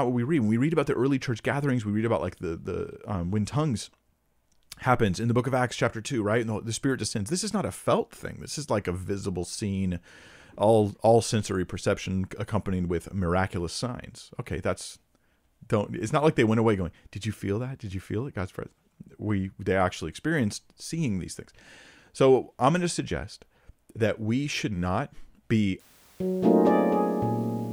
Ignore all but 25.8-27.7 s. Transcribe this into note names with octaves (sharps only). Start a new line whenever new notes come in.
F#3
F#3 A3 A#3 C#4 D#4 F4
C4 G#4 D5
G#4
A#2